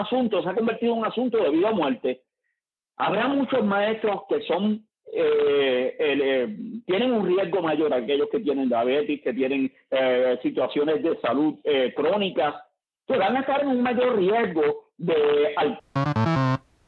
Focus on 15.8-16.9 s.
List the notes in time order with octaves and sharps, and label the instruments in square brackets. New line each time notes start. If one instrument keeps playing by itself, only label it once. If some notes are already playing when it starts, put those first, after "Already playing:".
[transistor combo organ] C#3
D3
A2
E3
C3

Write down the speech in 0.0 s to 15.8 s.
asunto, se ha convertido en un asunto de vida o muerte. Habrá muchos maestros que son eh, eh, tienen un riesgo mayor aquellos que tienen diabetes, que tienen eh, situaciones de salud eh, crónicas, que van a estar en un mayor riesgo de,